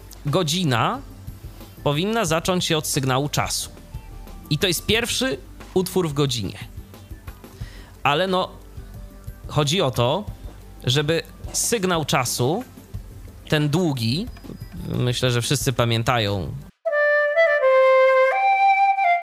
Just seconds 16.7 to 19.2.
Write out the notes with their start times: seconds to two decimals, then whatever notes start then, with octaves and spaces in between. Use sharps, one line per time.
16.85 E5
16.90 D5
17.35 E5
17.47 D5
17.61 C5
18.32 G5
18.96 G5
19.04 F5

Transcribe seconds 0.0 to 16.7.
godzina powinna zacząć się od sygnału czasu. I to jest pierwszy utwór w godzinie. Ale no, chodzi o to, żeby sygnał czasu, ten długi, myślę, że wszyscy pamiętają,